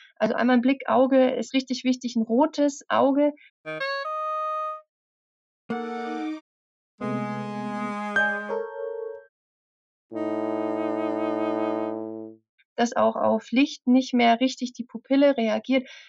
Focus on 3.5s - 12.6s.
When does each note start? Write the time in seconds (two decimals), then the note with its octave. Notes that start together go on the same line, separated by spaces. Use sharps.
3.66 D#3
3.80 C#5
4.05 D#5
5.70 A#3 D#4 A4 F#5 D6
7.01 C3 G#3 A3 B3
8.16 D5 D#5 G#5 G6
8.49 A4 A#4 C#5
10.13 A2 D#4